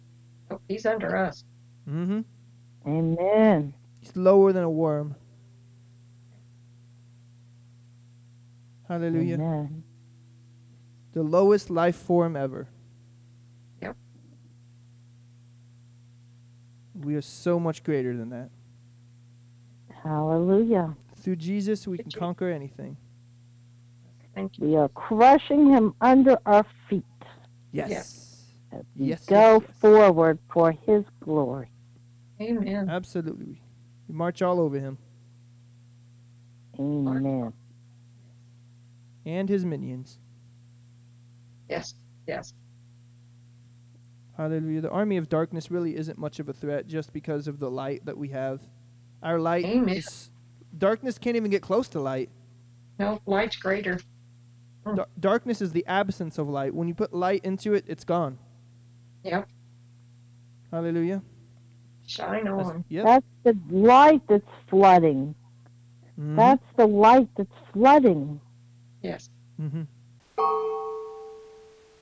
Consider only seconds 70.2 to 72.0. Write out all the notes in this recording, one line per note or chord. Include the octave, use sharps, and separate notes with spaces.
A4 G5 A#5 C#6